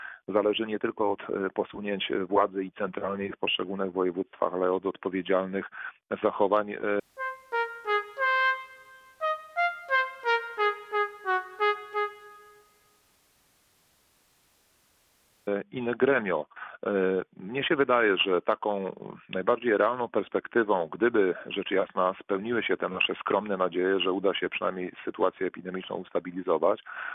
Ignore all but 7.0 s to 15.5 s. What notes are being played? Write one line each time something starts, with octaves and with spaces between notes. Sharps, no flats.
C5
A#4
G#4
C5
D#5
F5
C5
A#4
G#4
G#4
F#4
G#4
G#4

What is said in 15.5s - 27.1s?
in gremio. E, mnie się wydaje, że taką najbardziej realną perspektywą, gdyby rzecz jasna spełniły się te nasze skromne nadzieje, że uda się przynajmniej sytuację epidemiczną ustabilizować,